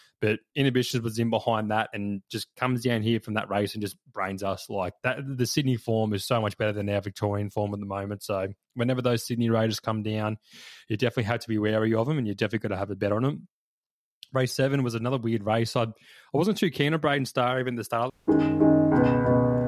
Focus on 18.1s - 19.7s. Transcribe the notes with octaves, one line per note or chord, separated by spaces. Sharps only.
F#2 D#3 G#3
F#2 D#3 G#3
C#2 B2 B3
C#2 B2 B3